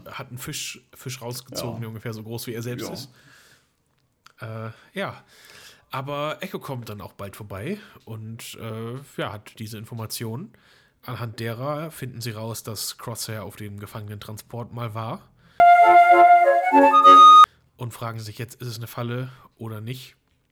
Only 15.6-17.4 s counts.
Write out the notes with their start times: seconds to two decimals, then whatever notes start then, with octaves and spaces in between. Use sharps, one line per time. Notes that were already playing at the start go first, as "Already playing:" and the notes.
Already playing: F5
15.79 F4 A4 C#5
16.10 F4 A4 C#5
16.41 F4 A4 C#5 D#5
16.51 F5
16.62 F#5
16.71 C#4 F#4 A#4 C#5 A5
16.82 A5
16.93 D#6
17.03 C#4 F#4 A#4 C#5 D#6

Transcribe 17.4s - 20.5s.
und fragen sich jetzt, ist es eine Falle oder nicht.